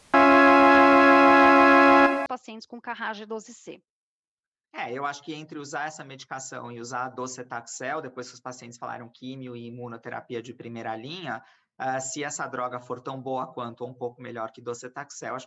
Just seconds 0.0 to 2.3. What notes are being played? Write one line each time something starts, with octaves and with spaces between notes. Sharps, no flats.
C#4 F4 E5 G#5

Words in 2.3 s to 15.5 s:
pacientes com carrage 12C. É, eu acho que entre usar essa medicação e usar a docetaxel, depois que os pacientes falaram químio e imunoterapia de primeira linha, uh, se essa droga for tão boa quanto ou um pouco melhor que docetaxel, acho